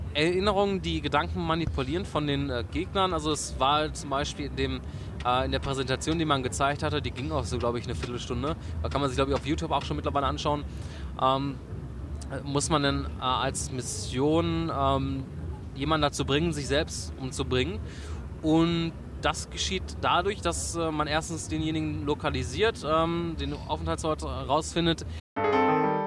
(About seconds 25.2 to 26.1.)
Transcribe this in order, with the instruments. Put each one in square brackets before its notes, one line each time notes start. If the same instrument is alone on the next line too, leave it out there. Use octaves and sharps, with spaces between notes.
[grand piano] G2 A4
G#4
C4 A4
D#3
G3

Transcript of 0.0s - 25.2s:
Erinnerungen, die Gedanken manipulieren von den äh, Gegnern. Also es war zum Beispiel in, dem, äh, in der Präsentation, die man gezeigt hatte, die ging auch so, glaube ich, eine Viertelstunde. Da kann man sich, glaube ich, auf YouTube auch schon mittlerweile anschauen. Ähm, muss man dann äh, als Mission ähm, jemanden dazu bringen, sich selbst umzubringen. Und das geschieht dadurch, dass äh, man erstens denjenigen lokalisiert, ähm, den Aufenthaltsort rausfindet,